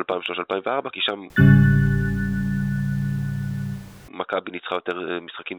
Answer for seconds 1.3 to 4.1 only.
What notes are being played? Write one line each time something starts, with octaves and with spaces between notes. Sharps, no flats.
G1 G#2 C#3 G3 F#6 A6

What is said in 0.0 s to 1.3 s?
2003-2004, כי שם